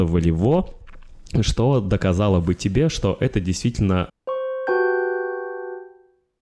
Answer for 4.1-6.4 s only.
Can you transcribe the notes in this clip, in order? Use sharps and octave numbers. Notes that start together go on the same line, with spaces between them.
C5 C#6
F#4 G4 B4 G5 A5 G6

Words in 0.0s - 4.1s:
волево, что доказало бы тебе, что это действительно